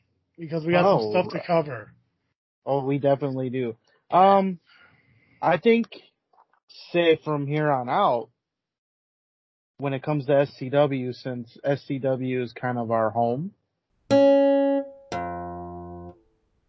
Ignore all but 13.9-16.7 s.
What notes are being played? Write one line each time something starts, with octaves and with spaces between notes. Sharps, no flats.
C#4
F2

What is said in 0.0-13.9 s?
because we got Oh, some stuff to cover. Oh, we definitely do. Um, I think, say from here on out, when it comes to SCW, since SCW is kind of our home